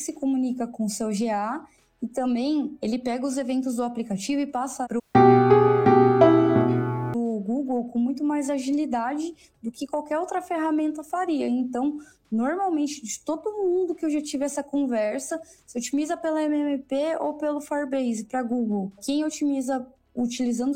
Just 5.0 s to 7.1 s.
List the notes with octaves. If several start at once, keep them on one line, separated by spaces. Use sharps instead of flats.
B2 G4
G#4
B2 G4
E4
B2